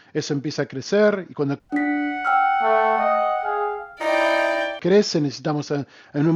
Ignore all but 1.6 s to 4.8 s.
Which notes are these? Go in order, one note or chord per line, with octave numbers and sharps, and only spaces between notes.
D4 F#5 B6
G5 E6 F6
A3
D#5
G#4 F5
D#4 E4 D5 G5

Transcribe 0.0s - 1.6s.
eso empieza a crecer y cuando